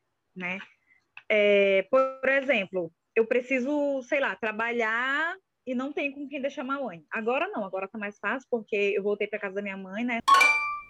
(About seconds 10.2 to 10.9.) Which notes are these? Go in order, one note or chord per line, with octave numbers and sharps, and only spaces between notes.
C#6
F#6
D6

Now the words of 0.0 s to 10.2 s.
né? É, por exemplo, eu preciso, sei lá, trabalhar e não tenho com quem deixar minha mãe. Agora não, agora tá mais fácil, porque eu voltei para casa da minha mãe, né,